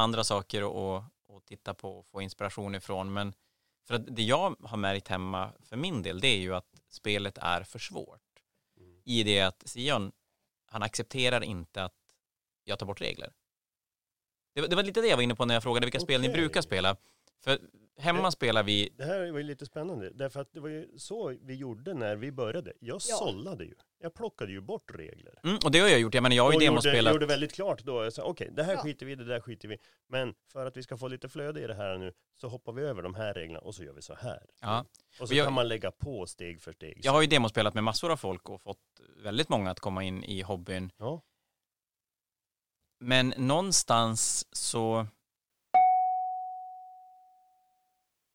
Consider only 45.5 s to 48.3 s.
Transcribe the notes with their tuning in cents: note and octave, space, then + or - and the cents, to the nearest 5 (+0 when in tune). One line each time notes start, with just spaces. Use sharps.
F#5 +5